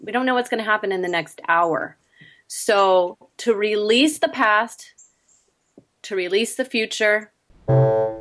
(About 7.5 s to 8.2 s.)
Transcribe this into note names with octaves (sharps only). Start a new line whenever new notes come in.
A2 C3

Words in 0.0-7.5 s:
We don't know what's going to happen in the next hour. So to release the past, to release the future,